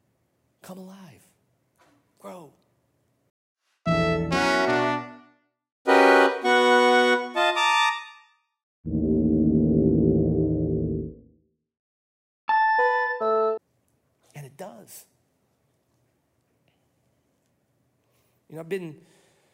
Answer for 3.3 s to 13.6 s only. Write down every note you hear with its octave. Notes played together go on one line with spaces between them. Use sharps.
E1 A#1 E3 A4 E5
F#3 B3 C#4 E4 F#4 A#4 E5
B2 D4
C#4 F#4 G4 A#4 B4 D#5
B3 F#4 F#5 C#6
F4 D#5 A5
A5 A#5 D6 D#6
A1 D#2
A5 A6
B4
A3 E6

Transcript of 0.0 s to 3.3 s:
come alive, grow.